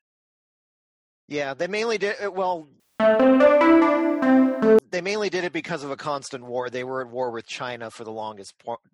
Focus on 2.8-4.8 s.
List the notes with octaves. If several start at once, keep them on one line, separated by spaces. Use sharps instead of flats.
A3
C4
D4
E4
D4
C4
A3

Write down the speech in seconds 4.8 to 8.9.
They mainly did it because of a constant war. They were at war with China for the longest po-